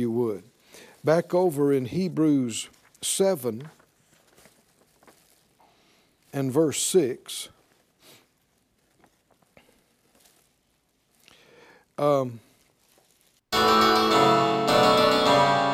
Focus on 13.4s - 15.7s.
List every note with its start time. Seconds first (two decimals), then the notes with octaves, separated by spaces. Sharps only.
13.53 A2 E3 A3 F#4
13.68 G4
13.81 F#4
13.96 E4
14.11 C#3 F#3 A3
14.68 B2 F#3 A3 D4
14.83 C#4
14.98 D4
15.12 C#4
15.26 C#3 G3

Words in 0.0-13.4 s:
you would. Back over in Hebrews 7 and verse 6. Um,